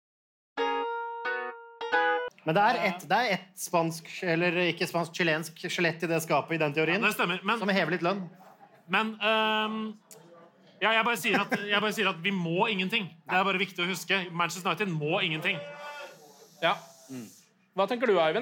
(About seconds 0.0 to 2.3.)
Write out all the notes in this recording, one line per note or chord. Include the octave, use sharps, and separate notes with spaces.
C#4 G#4 A#4
B3 F#4
A#4
B3 E4 G#4 B4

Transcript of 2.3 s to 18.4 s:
Men det er ett det er spansk, eller ikke spansk, chilensk skjelett i det skapet i den teorien. Det stemmer. Men, Som hever litt lønn. Men um, ja, jeg, bare sier at, jeg bare sier at vi må ingenting. Det er bare viktig å huske. Manchester United må ingenting. ja. Hva tenker du, Eivind?